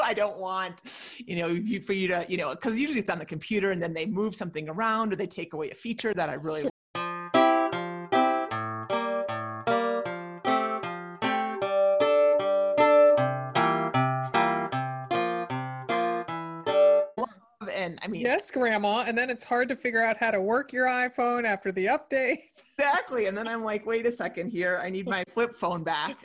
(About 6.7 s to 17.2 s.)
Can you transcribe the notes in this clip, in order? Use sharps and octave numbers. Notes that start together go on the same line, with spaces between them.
F3
C4 E4 G4
F3
C4 E4 G4
A2
G3 A#3
A2
G3 A#3
F3
A3 C4 G4
F3
A3 C4 G4
G3
D4 A4
G3
D4 A4
C3
E3 G3 A#3 F4
C3
E3 G3 A#3 F4
C3
F3 A#3 F4
C3
F3 A#3 F4
E3
G3 D4 A4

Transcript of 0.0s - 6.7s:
I don't want, you know, you, for you to, you know, because usually it's on the computer and then they move something around or they take away a feature that I really sure.